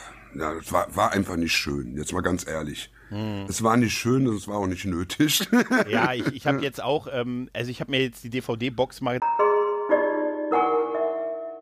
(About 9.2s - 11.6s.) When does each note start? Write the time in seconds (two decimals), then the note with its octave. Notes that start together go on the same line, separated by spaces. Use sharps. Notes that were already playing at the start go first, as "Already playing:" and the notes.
9.22 A#5
9.39 G#4 D#5 C6
9.89 D#4 F4 G4 D5 D#5
10.51 E4 A#4 F#5 G#5 C#6
10.95 E5